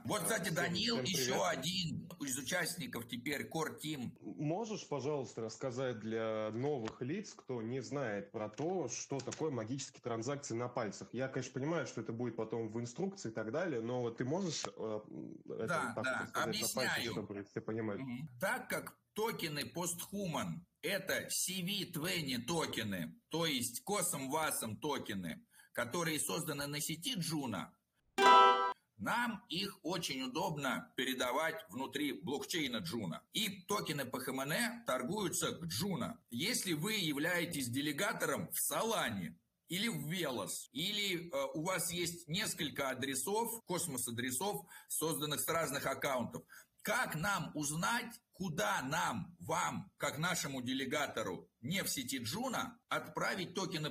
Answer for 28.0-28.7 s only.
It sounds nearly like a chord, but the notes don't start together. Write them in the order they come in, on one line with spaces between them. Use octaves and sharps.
G4 B4 E5